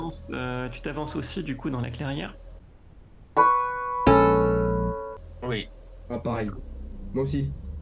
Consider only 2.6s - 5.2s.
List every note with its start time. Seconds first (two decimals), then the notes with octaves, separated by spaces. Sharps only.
3.37 B4 B5 C#6
4.07 A#1 G#3 C#4 A4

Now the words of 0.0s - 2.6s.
toi, tu t'avances, euh, aussi du coup dans la clairière?